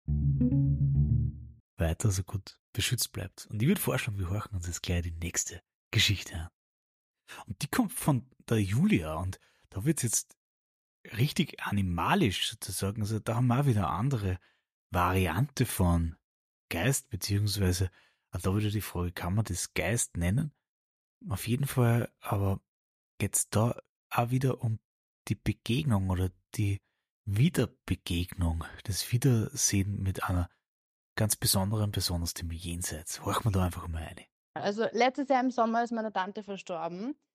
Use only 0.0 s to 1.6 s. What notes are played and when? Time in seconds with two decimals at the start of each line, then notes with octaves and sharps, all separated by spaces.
0.08 D2
0.22 C#3
0.36 D2 B3
0.51 C#3 C#4
0.65 D2
0.80 C#3
0.95 D2
1.10 A#2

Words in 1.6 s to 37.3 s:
weiter so gut beschützt bleibt. Und ich würde vorschlagen, wir horchen uns jetzt gleich die nächste Geschichte an. Und die kommt von der Julia und da wird's jetzt richtig animalisch sozusagen. Also da haben wir auch wieder eine andere Variante von Geist, beziehungsweise auch da wieder die Frage, kann man das Geist nennen? Auf jeden Fall, aber geht's da auch wieder um die Begegnung oder die Wiederbegegnung, das Wiedersehen mit einer ganz besonderen Person aus dem Jenseits. Horchen wir da einfach mal eine. Also letztes Jahr im Sommer ist meine Tante verstorben.